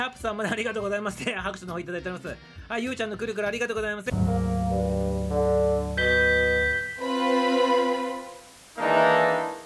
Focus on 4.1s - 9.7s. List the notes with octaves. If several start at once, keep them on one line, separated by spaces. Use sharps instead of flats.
D2 G#2 F#3
A#3
G2
D3
B2 G6 B6 G7
C4 F4 B4 B5
D#3 E3 G#3 A#3 D4 D#4